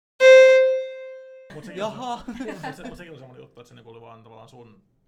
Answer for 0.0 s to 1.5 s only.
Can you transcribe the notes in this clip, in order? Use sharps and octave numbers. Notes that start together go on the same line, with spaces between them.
C5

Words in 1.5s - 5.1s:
Mut sekin, Jaha! Se, se, sekin oli semmoinen juttu, että se niinku oli vaan tavallaan sun